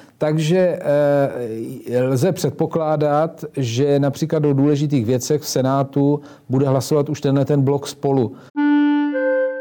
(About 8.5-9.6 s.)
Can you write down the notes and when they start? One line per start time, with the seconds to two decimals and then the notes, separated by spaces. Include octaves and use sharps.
8.57 D4
9.14 C5